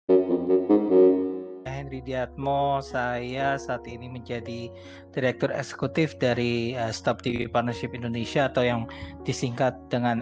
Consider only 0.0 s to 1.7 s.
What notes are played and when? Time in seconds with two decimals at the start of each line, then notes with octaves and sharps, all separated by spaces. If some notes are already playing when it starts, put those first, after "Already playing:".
0.09 F#2
0.29 F2
0.49 F#2
0.69 G#2
0.89 F#2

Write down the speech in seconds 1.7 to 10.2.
Henry Diatmo. Saya saat ini menjadi Direktur Eksekutif dari uh, Stop TV Partnership Indonesia atau yang disingkat dengan